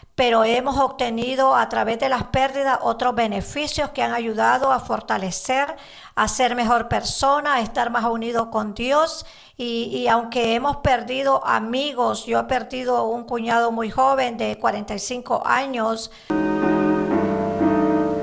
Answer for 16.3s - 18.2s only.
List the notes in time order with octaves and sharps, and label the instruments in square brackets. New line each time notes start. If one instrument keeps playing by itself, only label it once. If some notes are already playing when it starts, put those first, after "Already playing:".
Already playing: [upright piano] E3 G#3 C#4 F#4 [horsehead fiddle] D#4
[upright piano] E3 G#3 C#4 F#4
G2 E3 A3 D4
[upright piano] G2 E3 A3 D4 [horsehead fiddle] D#4